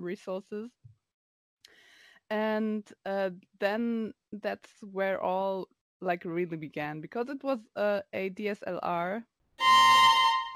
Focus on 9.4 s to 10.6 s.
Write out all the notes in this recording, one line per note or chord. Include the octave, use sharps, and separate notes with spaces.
A#5 C6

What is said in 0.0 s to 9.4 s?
resources. And uh, then that's where all like really began because it was uh, a DSLR.